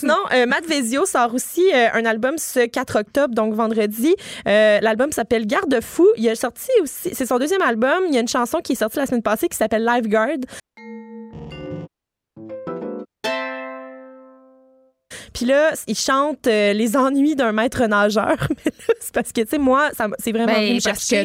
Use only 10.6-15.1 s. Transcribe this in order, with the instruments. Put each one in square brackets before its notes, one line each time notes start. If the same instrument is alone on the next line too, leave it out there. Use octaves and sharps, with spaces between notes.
[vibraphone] A3 A#4
[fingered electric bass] A1 D2 A2
[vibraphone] D4 F#4 C5
[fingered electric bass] G#2 D#3 F3
[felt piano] A2
C5
F3 B3 E4 G4 B4 E6
G#3 A#3 D4 F#4 B4 C5
[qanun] C4 C5 E5 A5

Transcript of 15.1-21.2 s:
Puis là, il chante les ennuis d'un maître nageur. C'est parce que, tu sais, moi, c'est vraiment Ben, venu parce chercher.